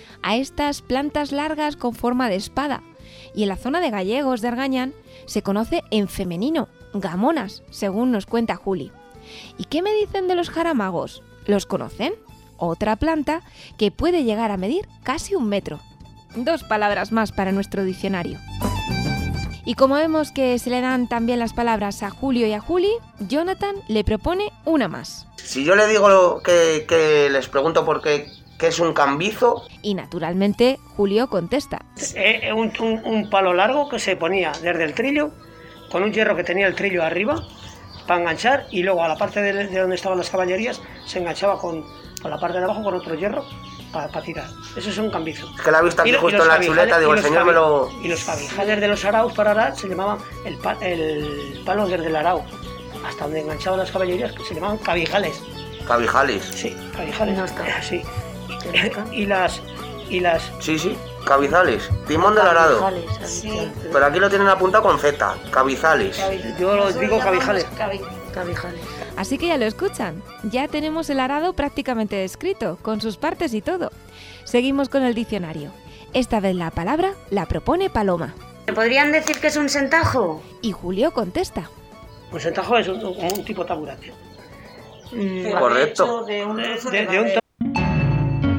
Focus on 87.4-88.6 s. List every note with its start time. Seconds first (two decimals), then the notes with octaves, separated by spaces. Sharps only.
87.61 A#3 C#4
87.76 A#1 D#2 D#3 F#3 G3 A5
87.96 A1 C#3
88.44 F#2 A#3 C#4